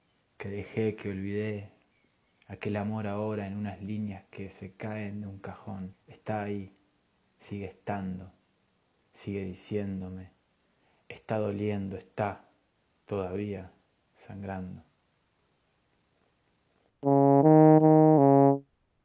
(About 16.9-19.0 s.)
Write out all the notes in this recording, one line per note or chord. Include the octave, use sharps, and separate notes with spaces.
C#3
D#3
D#3
C#3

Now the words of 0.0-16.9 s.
que dejé, que olvidé, aquel amor ahora en unas líneas que se caen de un cajón, está ahí, sigue estando, sigue diciéndome, está doliendo, está todavía sangrando.